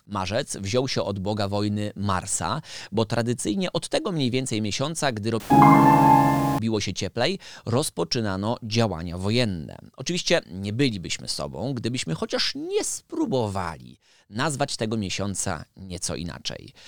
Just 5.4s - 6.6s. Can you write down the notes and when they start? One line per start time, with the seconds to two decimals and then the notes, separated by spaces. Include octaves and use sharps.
5.50 D#2 C#3 E3 G#3 G#5
5.62 C6
5.74 A5
5.85 A5
6.03 G#5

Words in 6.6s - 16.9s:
robiło się cieplej, rozpoczynano działania wojenne. Oczywiście nie bylibyśmy sobą, gdybyśmy chociaż nie spróbowali nazwać tego miesiąca nieco inaczej.